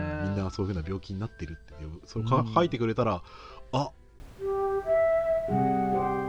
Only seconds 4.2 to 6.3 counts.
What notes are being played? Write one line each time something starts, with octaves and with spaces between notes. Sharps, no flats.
G4
E5
C3 G3 G#4 F#5
G4 C5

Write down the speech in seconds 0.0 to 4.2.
みんながそういうふうな病気になってるっていうそれか、うん書いてくれたらあ